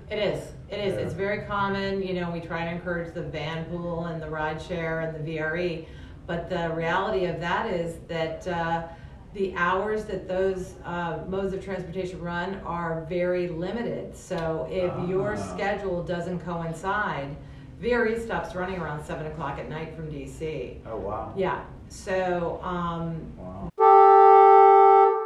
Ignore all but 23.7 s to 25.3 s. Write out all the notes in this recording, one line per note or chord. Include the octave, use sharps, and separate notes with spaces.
G4 A4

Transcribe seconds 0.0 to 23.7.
It is. It is. Yeah. It's very common. You know, we try to encourage the van pool and the ride share and the VRE. But the reality of that is that uh, the hours that those uh, modes of transportation run are very limited. So if your Ah. schedule doesn't coincide, VRE stops running around 7 o'clock at night from DC. Oh, wow. Yeah. So um, Wow.